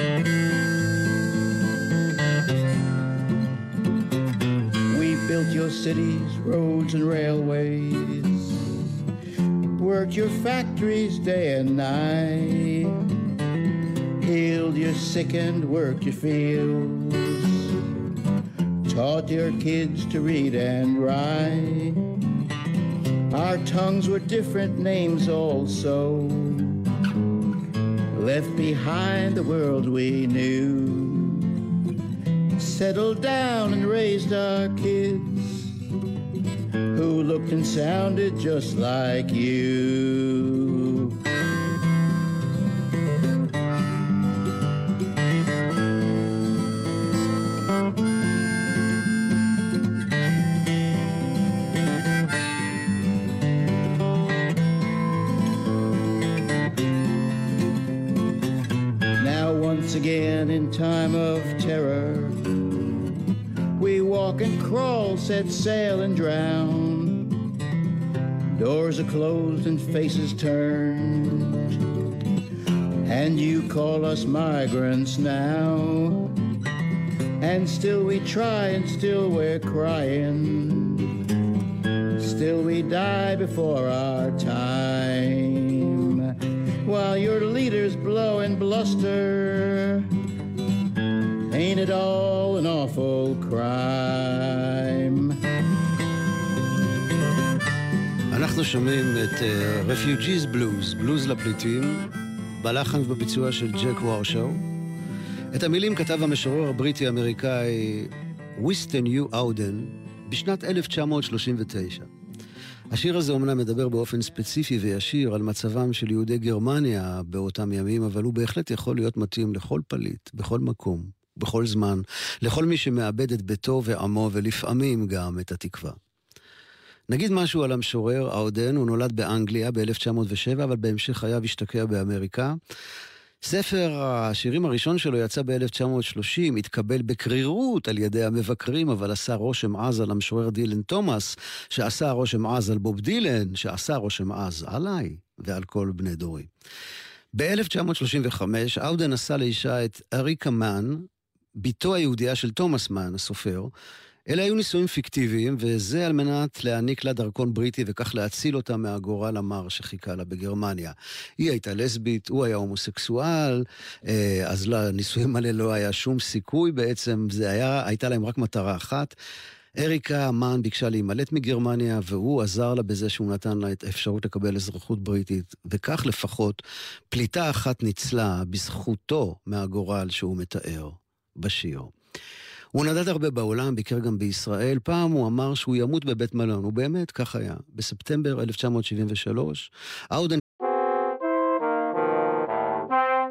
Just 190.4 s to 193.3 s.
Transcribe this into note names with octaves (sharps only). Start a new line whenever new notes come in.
B3 C4 F#4 G#4
E4 C5
D#3 A#3
B2 D#3 F3 A#3
D#2 A2
C4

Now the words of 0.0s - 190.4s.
Cities, roads, and railways. Worked your factories day and night. Healed your sick and worked your fields. Taught your kids to read and write. Our tongues were different names also. Left behind the world we knew settled down and raised our kids who looked and sounded just like you. Now, once again, in time of terror walk and crawl, set sail and drown. Doors are closed and faces turned. And you call us migrants now. And still we try and still we're crying. Still we die before our time. While your leaders blow and bluster. Ain't it all an awful crime? אנחנו שומעים את uh, Refugees Blues, בלוז לפליטים, בלחן ובביצוע של ג'ק וורשו. את המילים כתב המשורר הבריטי-אמריקאי ויסטן יו אאודן בשנת 1939. השיר הזה אומנם מדבר באופן ספציפי וישיר על מצבם של יהודי גרמניה באותם ימים, אבל הוא בהחלט יכול להיות מתאים לכל פליט, בכל מקום, בכל זמן, לכל מי שמאבד את ביתו ועמו ולפעמים גם את התקווה. נגיד משהו על המשורר האודן, הוא נולד באנגליה ב-1907, אבל בהמשך חייו השתקע באמריקה. ספר השירים הראשון שלו יצא ב-1930, התקבל בקרירות על ידי המבקרים, אבל עשה רושם עז על המשורר דילן תומאס, שעשה רושם עז על בוב דילן, שעשה רושם עז עליי ועל כל בני דורי. ב-1935 אאודה נשא לאישה את אריקה מן, בתו היהודייה של תומאס מן, הסופר, אלה היו נישואים פיקטיביים, וזה על מנת להעניק לה דרכון בריטי וכך להציל אותה מהגורל המר שחיכה לה בגרמניה. היא הייתה לסבית, הוא היה הומוסקסואל, אה, אז לנישואים האלה לא היה שום סיכוי בעצם, זה היה, הייתה להם רק מטרה אחת. אריקה מן ביקשה להימלט מגרמניה, והוא עזר לה בזה שהוא נתן לה את האפשרות לקבל אזרחות בריטית, וכך לפחות פליטה אחת ניצלה בזכותו מהגורל שהוא מתאר בשיר. הוא נדד הרבה בעולם, ביקר גם בישראל. פעם הוא אמר שהוא ימות בבית מלון, הוא באמת, כך היה. בספטמבר 1973, אאודן